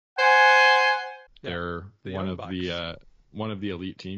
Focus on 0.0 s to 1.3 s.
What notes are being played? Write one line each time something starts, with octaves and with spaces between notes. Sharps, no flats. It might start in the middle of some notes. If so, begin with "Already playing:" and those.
C5 F#5 G#5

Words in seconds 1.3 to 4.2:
Yeah, They're the one of the uh, one of the elite team.